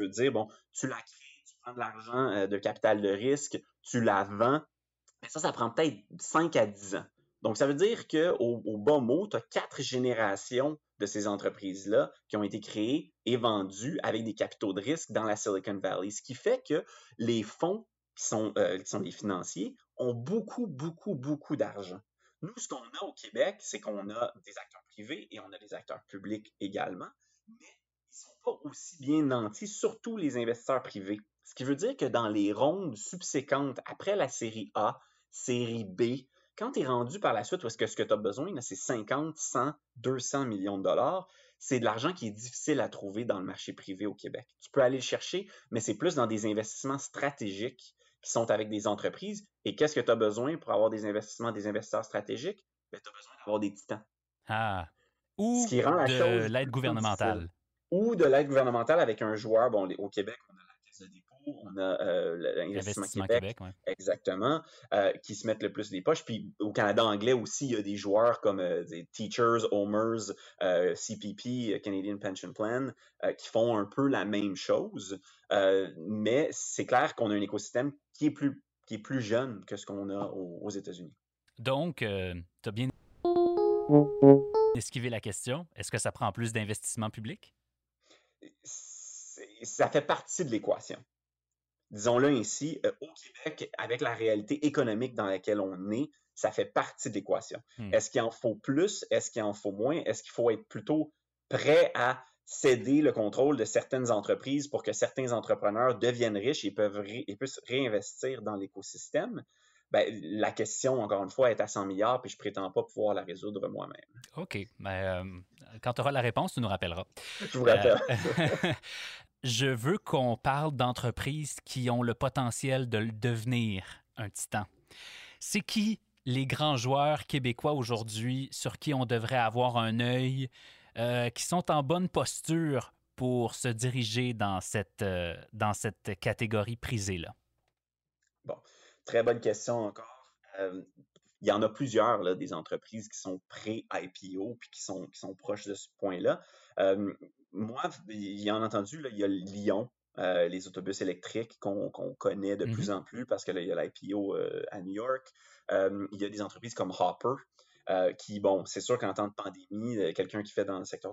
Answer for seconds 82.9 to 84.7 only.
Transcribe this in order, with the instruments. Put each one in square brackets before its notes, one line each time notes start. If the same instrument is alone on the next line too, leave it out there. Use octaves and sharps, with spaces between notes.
[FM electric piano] F4
F4
F4
G#4
[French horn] D3
C#3
[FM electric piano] A4